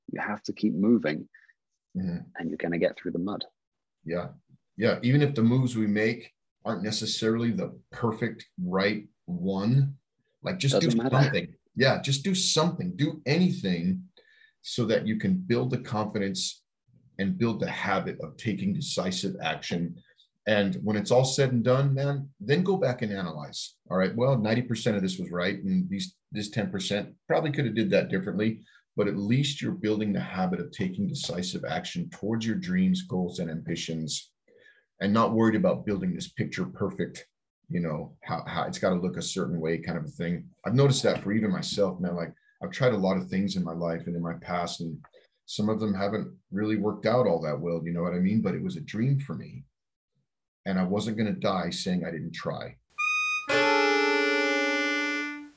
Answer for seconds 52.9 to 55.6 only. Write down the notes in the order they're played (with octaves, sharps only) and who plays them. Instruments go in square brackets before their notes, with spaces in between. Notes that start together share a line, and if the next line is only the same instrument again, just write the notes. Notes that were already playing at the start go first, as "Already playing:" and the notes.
[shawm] D#6
[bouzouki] C#4 G#4 A4 [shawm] D4